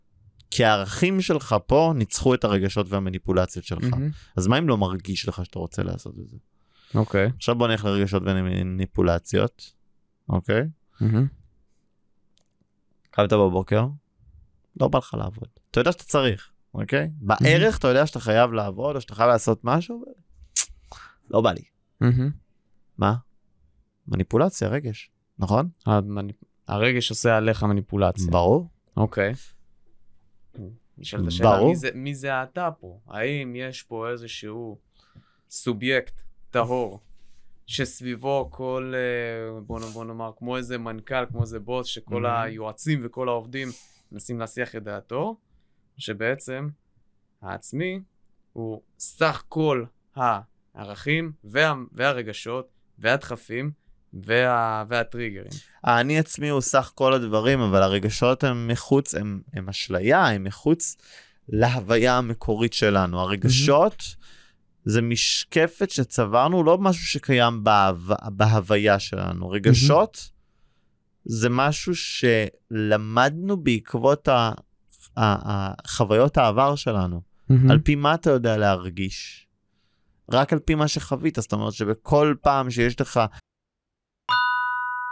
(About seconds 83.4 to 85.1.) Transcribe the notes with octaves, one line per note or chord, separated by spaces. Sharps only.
B5 D#6 F#6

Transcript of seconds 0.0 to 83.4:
כי הערכים שלך פה ניצחו את הרגשות והמניפולציות שלך. מהמם. אז מה אם לא מרגיש לך שאתה רוצה לעשות את זה? אוקיי. עכשיו בוא נלך לרגשות ומניפולציות, אוקיי? קמת בבוקר, לא בא לך לעבוד. אתה יודע שאתה צריך, אוקיי? בערך אתה יודע שאתה חייב לעבוד או שאתה חייב לעשות משהו. לא בא לי. מהמם. מה? מניפולציה, רגש, נכון? המניפ- הרגש עושה עליך מניפולציה. ברור. אוקיי. נשאלת השאלה. מי זה- מי זה אתה פה? האם יש פה איזשהו סובייקט טהור שסביבו כל, אה, בוא בוא נאמר, כמו איזה מנכ"ל, כמו איזה בוס, שכל. היועצים וכל העובדים מנסים להסיח את דעתו, שבעצם העצמי הוא סך כל הערכים וה, והרגשות והדחפים וה, והטריגרים. האני עצמי הוא סך כל הדברים, אבל הרגשות הם מחוץ, הם, הם אשליה, הם מחוץ להוויה המקורית שלנו. הרגשות זה משקפת שצברנו, לא משהו שקיים בהו... בהוויה שלנו. רגשות זה משהו שלמדנו בעקבות ה... ה... החוויות העבר שלנו. על פי מה אתה יודע להרגיש? רק על פי מה שחווית, זאת אומרת שבכל פעם שיש לך